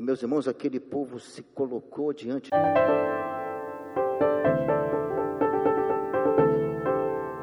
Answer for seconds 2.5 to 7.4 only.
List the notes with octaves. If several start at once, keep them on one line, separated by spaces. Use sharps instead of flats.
G2 E3 D5 G5
D5 G5
C5 E5
A4 D5
G4 C5
A4 D5
D2 C3 E3 C5 E5
A4 D5
A4
G4
A4
A4
G4
A4
G4
A4
G4 C5
A4
D2 C3 E3 A4
G4 C5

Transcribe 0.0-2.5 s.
meus irmãos, aquele povo se colocou diante